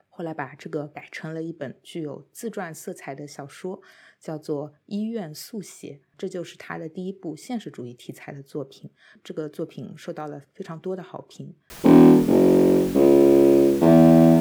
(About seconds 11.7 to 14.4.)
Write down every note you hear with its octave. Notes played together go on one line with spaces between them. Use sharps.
E1
F#1
C#2
E2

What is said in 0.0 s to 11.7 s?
后来把这个改成了一本具有自传色彩的小说，叫做《医院速写》，这就是他的第一部现实主义题材的作品。这个作品受到了非常多的好评。